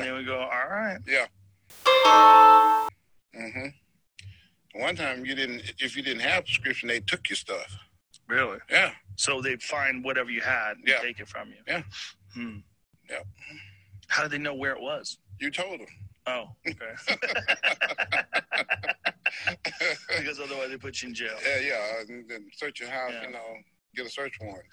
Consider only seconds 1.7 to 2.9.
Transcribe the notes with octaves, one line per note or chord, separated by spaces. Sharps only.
C5 D5
D#4 A4 C5 C#5